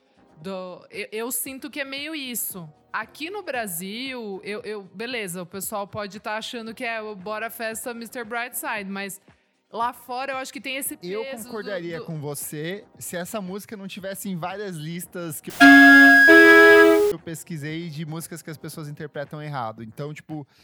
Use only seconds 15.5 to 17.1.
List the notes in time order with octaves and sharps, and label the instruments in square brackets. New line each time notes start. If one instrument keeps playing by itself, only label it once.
[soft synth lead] C#4 [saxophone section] F5 [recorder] G#6
[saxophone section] E4 [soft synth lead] G#4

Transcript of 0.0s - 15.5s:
do eu, eu sinto que é meio isso. Aqui no Brasil, eu, eu- beleza, o pessoal pode estar achando que é Bora Festa Mr. Brightside, mas lá fora eu acho que tem esse peso. Eu do- concordaria do- com você se essa música não tivesse em várias listas que